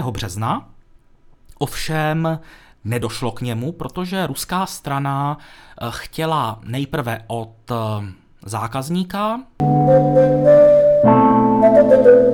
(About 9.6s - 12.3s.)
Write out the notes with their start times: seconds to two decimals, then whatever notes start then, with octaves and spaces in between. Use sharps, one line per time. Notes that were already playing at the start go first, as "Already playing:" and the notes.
Already playing: D3 G#3 B3
9.87 C5
10.16 C5
10.45 D5
11.03 B2 A3 C4 E4 A4
11.62 E5
11.76 D5
11.90 C5
12.05 B4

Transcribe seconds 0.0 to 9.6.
března, ovšem nedošlo k němu, protože ruská strana eh, chtěla nejprve od eh, zákazníka